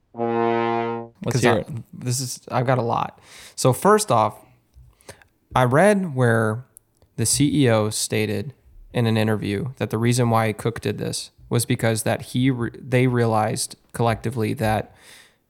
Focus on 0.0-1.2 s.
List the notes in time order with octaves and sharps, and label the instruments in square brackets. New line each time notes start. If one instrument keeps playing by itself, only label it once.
[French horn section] A#2